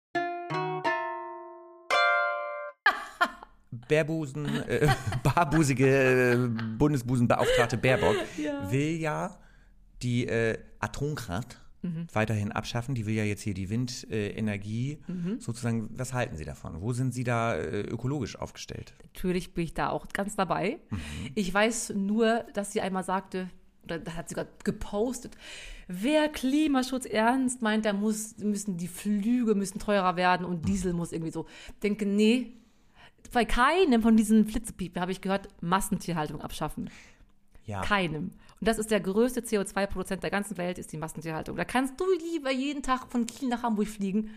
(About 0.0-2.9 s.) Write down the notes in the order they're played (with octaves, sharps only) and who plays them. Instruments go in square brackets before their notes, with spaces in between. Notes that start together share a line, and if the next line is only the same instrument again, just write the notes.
[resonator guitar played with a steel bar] F4
D#3 F#4
F4 E5 A#5
[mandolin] C5 D5 F5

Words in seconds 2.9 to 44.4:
Bärbusen, äh, barbusige äh, Bundesbusenbeauftragte Baerbock will ja die äh, Atomkraft weiterhin abschaffen. Die will ja jetzt hier die Windenergie sozusagen. Was halten Sie davon? Wo sind Sie da äh, ökologisch aufgestellt? Natürlich bin ich da auch ganz dabei. Ich weiß nur, dass sie einmal sagte, oder da hat sie sogar gepostet, wer Klimaschutz ernst meint, der muss, müssen die Flüge müssen teurer werden und Diesel muss irgendwie so. Denke, nee, bei keinem von diesen Flitzepiepen habe ich gehört, Massentierhaltung abschaffen. Ja. Keinem. Und das ist der größte CO2-Produzent der ganzen Welt, ist die Massentierhaltung. Da kannst du lieber jeden Tag von Kiel nach Hamburg fliegen.